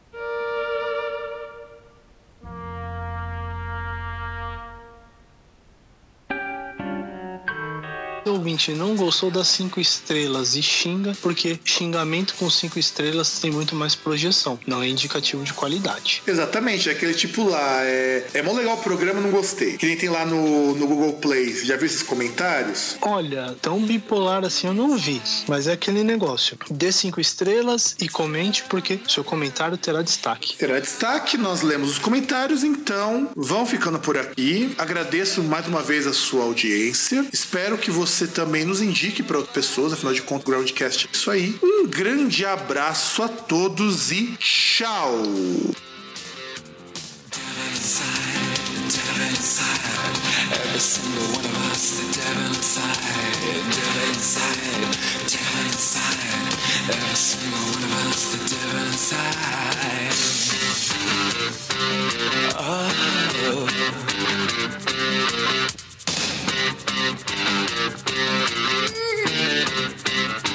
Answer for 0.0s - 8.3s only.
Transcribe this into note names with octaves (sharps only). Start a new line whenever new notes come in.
A#4 D5
F1 F2 A#3
C#4 G4 G5
G3 C#4 D4 F4
F#3
D#3 A4 B5 C#6 G6
F#4 G4 C#5 D#5